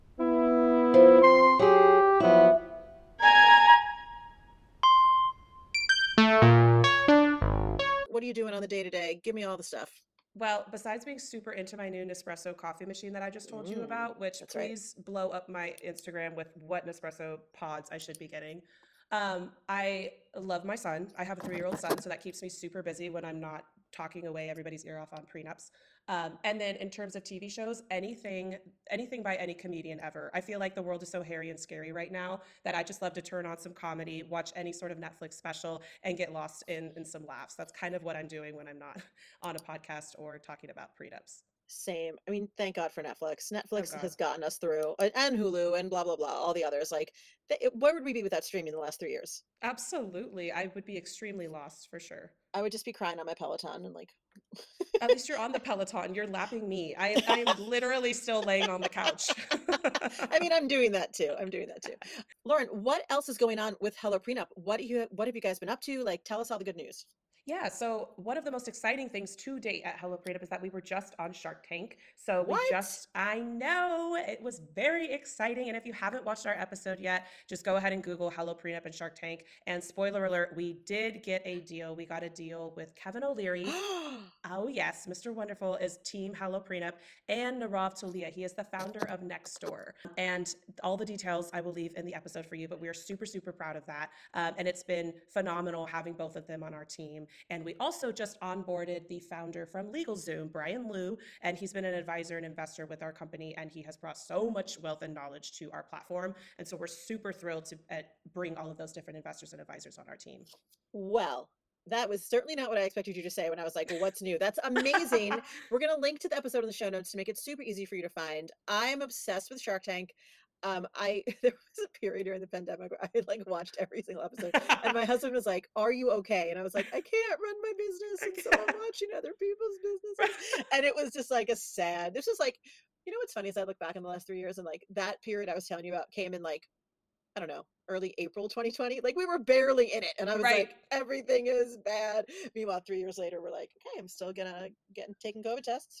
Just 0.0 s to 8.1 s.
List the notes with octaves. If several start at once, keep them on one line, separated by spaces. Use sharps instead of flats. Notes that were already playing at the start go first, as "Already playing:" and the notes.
B3 E4
F3
C4 C6
F#3 G4 G#4
F3 F#3 B3 E4
G#5 A#5 G#6
C6
D7
G6
A3
A#2
C#5
D4
G#1
C#5